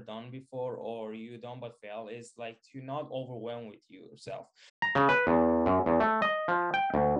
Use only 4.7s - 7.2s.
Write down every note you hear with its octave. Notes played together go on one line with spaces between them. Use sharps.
A#5
C#3
B4
E2
F#2
E2
A3
D#5
F3
G5
D2